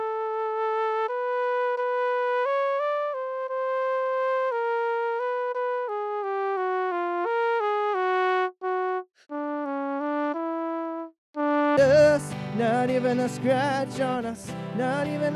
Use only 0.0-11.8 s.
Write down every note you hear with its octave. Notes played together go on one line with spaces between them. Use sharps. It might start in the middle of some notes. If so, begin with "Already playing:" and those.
Already playing: A4
B4
B4
C#5
D5
C5
C5
A#4
B4
B4
G#4
G4
F#4
F4
A#4
G#4
F#4
F#4
D4
C#4
D4
E4
D4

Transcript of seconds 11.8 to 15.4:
us. Not even a scratch on us, not even